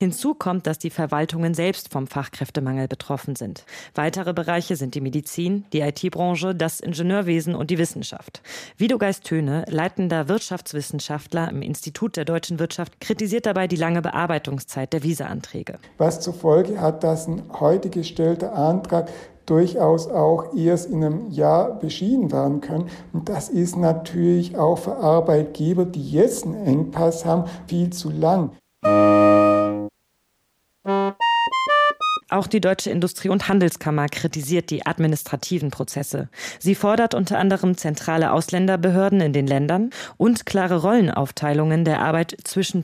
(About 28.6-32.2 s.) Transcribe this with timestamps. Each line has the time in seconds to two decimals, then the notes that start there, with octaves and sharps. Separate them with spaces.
28.85 G#2 D#5
30.86 G3
31.21 A#5
31.52 C6
31.68 D5
32.01 D#6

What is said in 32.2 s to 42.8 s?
Auch die Deutsche Industrie- und Handelskammer kritisiert die administrativen Prozesse. Sie fordert unter anderem zentrale Ausländerbehörden in den Ländern und klare Rollenaufteilungen der Arbeit zwischen